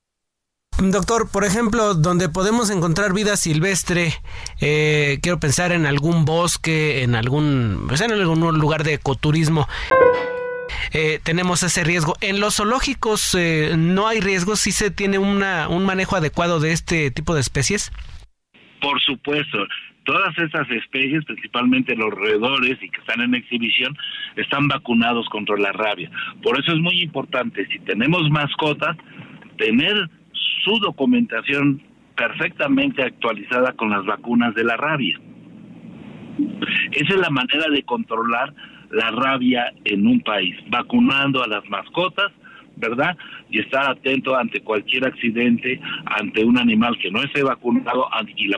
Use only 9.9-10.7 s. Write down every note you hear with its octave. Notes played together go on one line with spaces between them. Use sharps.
C5
B4